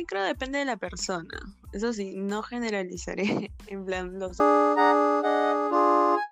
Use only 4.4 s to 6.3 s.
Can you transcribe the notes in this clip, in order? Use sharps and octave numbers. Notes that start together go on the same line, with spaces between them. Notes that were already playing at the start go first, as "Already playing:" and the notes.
Already playing: D4 G#4
D4 G#4 F#5 A#5
D4 G#4 D#5 F#5
D4 F4 G#4
G#5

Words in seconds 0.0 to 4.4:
creo depende de la persona. Eso sí, no generalizaré. En plan, los